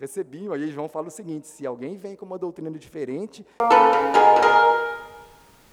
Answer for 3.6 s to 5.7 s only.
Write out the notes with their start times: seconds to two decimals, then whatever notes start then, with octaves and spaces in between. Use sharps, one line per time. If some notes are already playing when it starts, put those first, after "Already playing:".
Already playing: A#3
3.70 C#3 A4 B4
3.93 C#3
4.14 B2 G#4 A#4
4.36 B2
4.42 G#4 A#4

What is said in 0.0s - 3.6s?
recebiam. Aí João fala o seguinte: se alguém vem com uma doutrina diferente